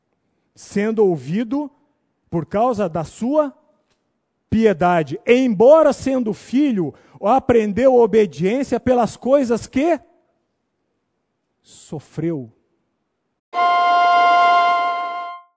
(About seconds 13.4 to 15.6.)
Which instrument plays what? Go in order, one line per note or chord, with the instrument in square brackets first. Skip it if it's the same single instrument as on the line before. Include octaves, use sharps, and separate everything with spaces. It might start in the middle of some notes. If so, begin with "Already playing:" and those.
[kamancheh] F5 C6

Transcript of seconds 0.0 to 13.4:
Sendo ouvido por causa da sua piedade. Embora sendo filho, aprendeu obediência pelas coisas que sofreu.